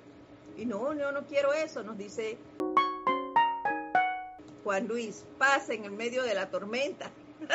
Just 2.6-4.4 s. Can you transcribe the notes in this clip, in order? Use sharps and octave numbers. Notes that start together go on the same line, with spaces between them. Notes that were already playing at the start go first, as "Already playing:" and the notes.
Already playing: D#4 F#4 C5
C#6
C#4 F#4 C5 C6
A#5
D#4 A#4 C#5 G#5
F#5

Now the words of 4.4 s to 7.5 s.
Juan Luis. Paz en el medio de la tormenta.